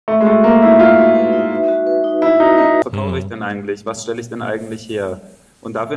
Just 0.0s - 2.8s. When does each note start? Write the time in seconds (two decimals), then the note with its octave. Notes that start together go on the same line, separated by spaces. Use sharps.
0.08 A3 E5
0.20 G#3
0.25 A3 F#4
0.44 A#3 B4
0.61 D#4 E4
0.79 F4 E5
0.97 F#4
1.15 B4
1.33 D#4
1.51 E5
1.68 F#4
1.87 B4
2.04 D#4
2.22 E4 E5
2.40 D#4 F#4
2.58 D#4 B4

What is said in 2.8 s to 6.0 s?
verkaufe mhm. ich denn eigentlich, was stelle ich denn eigentlich her. Und dafür